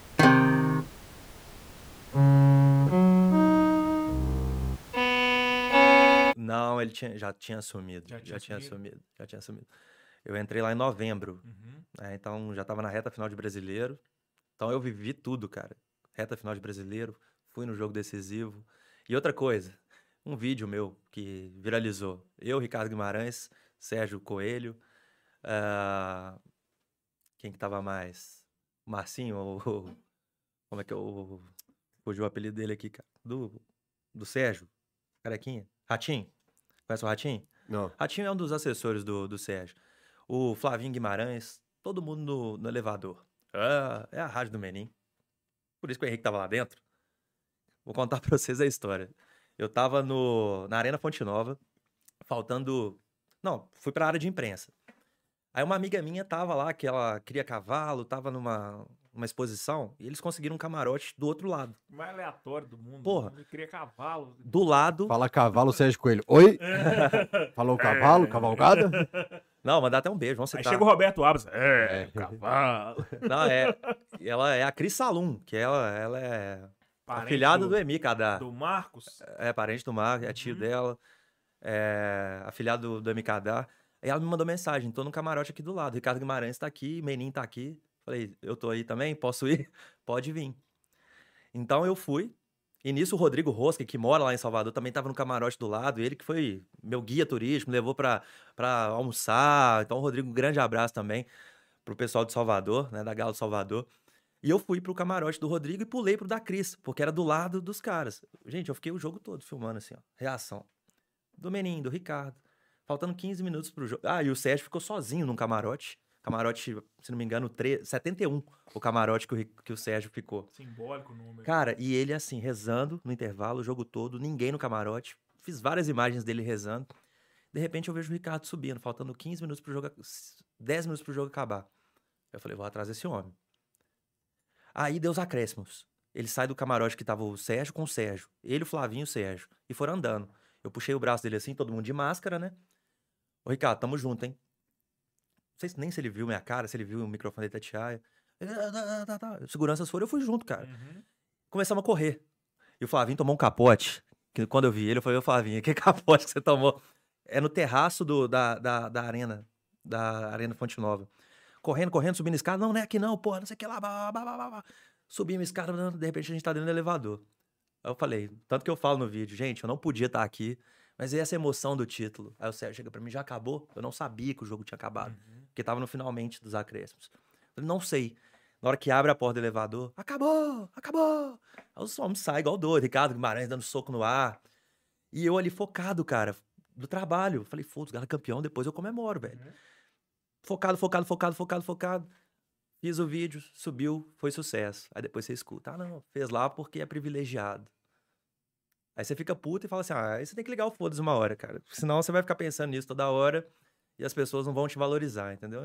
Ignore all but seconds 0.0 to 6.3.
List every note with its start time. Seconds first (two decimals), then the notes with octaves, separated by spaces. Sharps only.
0.19 C3 D#3
2.15 C#3
2.90 F#3
3.32 D#4
4.10 C2
4.95 B3
5.71 B3 C#4